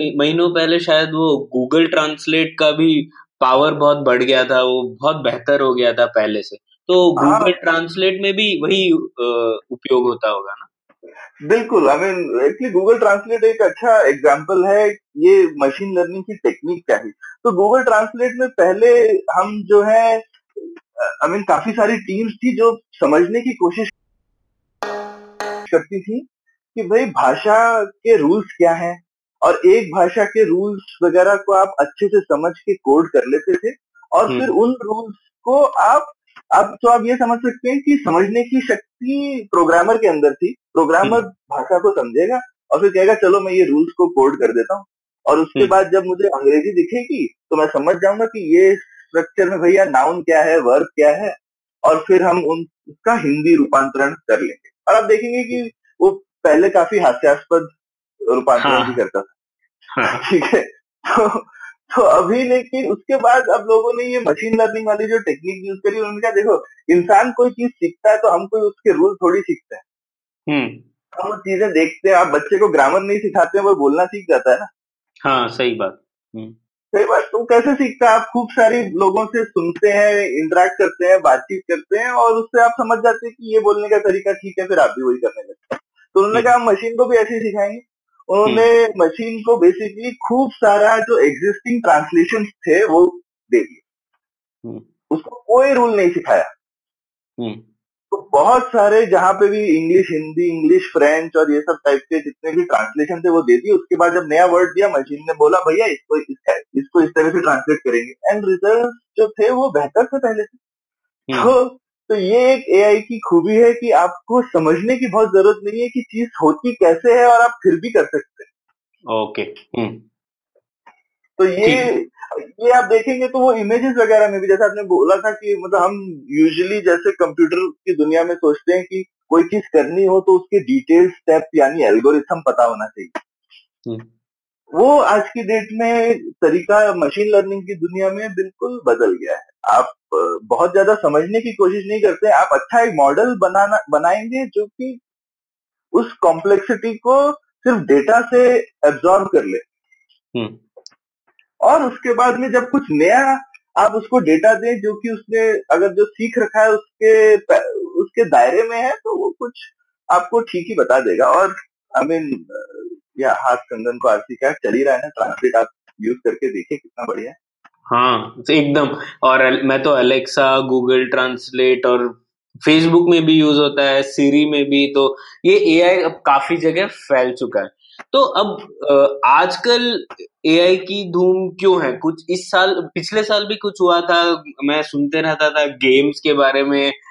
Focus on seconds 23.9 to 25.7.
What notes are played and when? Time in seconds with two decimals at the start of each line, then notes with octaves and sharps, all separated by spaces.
24.83 G#3
25.40 G#3